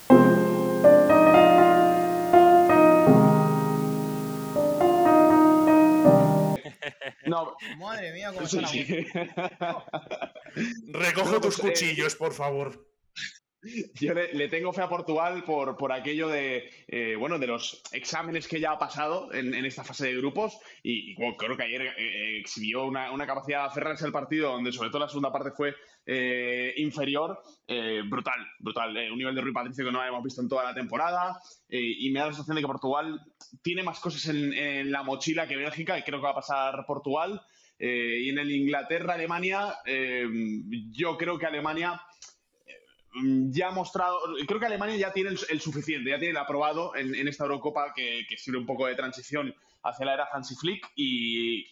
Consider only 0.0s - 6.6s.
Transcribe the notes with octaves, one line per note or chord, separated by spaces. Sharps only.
C3 F3 G#3 C4 C5
D4 D5
D#4 D#5
D#5
F4 F5
F4 F5
F4 F5
D#4 D#5
C3 D#3 G#3
D4 D5
F4 F5
D#4 D#5
D#4 D#5
D#4 D#5
C3 D#3 G3 D4 D5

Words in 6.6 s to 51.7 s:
no. Madre mía, cómo sí, sí. Recoge tus cuchillos, por favor. Yo le, tengo fe a Portugal por, por aquello de, eh, bueno, de los exámenes que ya ha pasado en, esta fase de grupos. Y, creo que ayer eh, exhibió una, capacidad de aferrarse al partido donde sobre todo la segunda parte fue eh, inferior, brutal, brutal, un nivel de Rui Patricio que no habíamos visto en toda la temporada. Y me da la sensación de que Portugal tiene más cosas en, la mochila que Bélgica y creo que va a pasar Portugal. y en el Inglaterra-Alemania, yo creo que Alemania ya ha mostrado, creo que Alemania ya tiene el, suficiente, ya tiene el aprobado en, esta Eurocopa que, que, sirve un poco de transición hacia la era Hansi Flick y